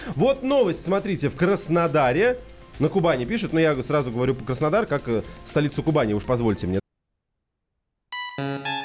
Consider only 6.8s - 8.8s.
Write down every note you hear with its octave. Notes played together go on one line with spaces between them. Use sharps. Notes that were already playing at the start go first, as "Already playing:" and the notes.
B5
C#3
G#5 A5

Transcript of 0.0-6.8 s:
Вот новость, смотрите, в Краснодаре на Кубани пишут, но я сразу говорю Краснодар, как э, столицу Кубани, уж позвольте мне,